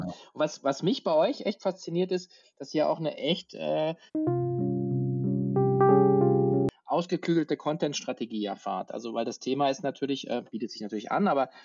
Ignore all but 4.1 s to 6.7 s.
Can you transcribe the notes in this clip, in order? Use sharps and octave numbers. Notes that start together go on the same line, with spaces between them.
D#4
C3 F4
G3 C#4
C3
G3 C#4
C3 G4
G4
G3 C#4 G#4
C3 F4
C#4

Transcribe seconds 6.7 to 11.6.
ausgeklügelte Content-Strategie erfahrt. Also, weil das Thema ist natürlich, äh, bietet sich natürlich an, aber